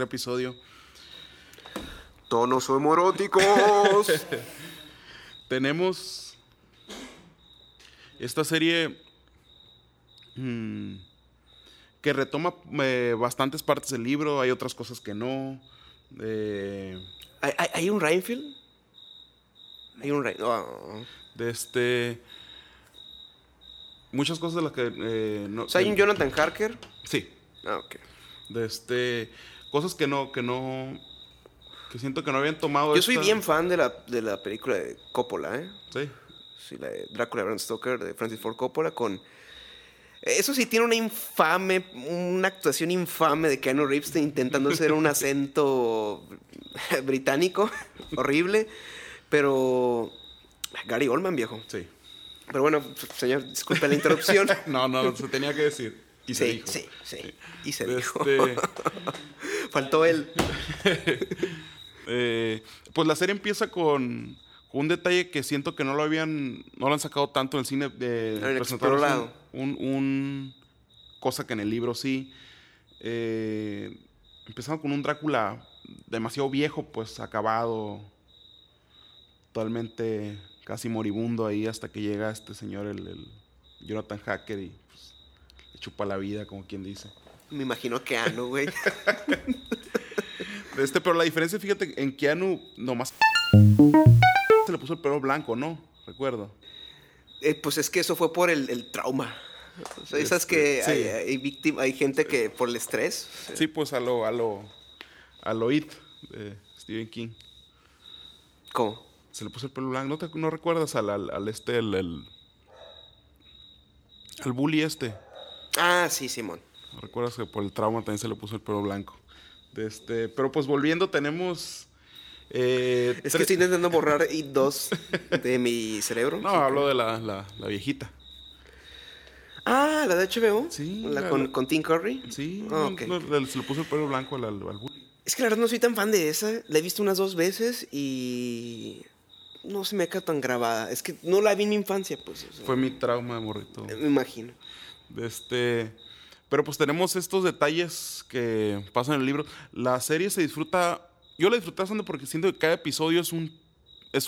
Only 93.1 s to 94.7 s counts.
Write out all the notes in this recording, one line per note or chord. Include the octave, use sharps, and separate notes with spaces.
A5
F6
G#2
D3
D#4
A#1
F#5
G5
A4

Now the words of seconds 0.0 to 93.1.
episodio. Tonos homoeróticos. Tenemos esta serie mm, que retoma eh, bastantes partes del libro, hay otras cosas que no. eh, ¿Hay, un Reinfield? Hay un Reinfield. de este. Muchas cosas de las que. eh, no, O sea, hay un Jonathan Harker. Sí, Ah, ok. de este. Cosas que no, que no. Que siento que no habían tomado. Yo soy esta- bien fan de la, de la película de Coppola, ¿eh? Sí. Sí, la de Drácula de Bram Stoker de Francis Ford Coppola con... Eso sí, tiene una infame, una actuación infame de Keanu Reeves intentando hacer un acento británico, horrible, pero... Gary Oldman, viejo. Sí. Pero bueno, señor, disculpe la interrupción. No, no, se tenía que decir. Y se sí, dijo. sí, sí, y se dijo. este- Faltó él. Eh, pues la serie empieza con, con un detalle que siento que no lo habían, no lo han sacado tanto en el cine de. Un, un- un- cosa que en el libro sí. Eh, empezando con un Drácula demasiado viejo, pues acabado, totalmente casi moribundo ahí hasta que llega este señor, el, el Jonathan Hacker, y pues, le chupa la vida, como quien dice. Me imagino Keanu, güey. De Este, pero la diferencia, fíjate, en Keanu nomás